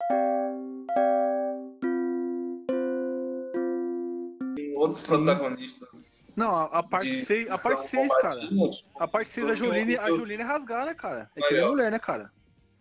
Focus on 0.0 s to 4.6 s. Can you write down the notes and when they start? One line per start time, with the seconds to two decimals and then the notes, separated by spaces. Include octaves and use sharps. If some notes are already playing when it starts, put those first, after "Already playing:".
0.01 F5
0.10 C4 G4 D5 G5
0.89 F5
0.96 C4 G4 D5 G5
1.82 C4 F4
2.69 C4 F4 C5
3.54 C4 F4
4.41 C4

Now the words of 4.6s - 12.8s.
Outros protagonistas. Não, a, a parte de- 6, a parte tão 6, cara. A parte 6 a Só que Juline, a Juline é rasgar, né, cara? É que nem ó. mulher, né, cara?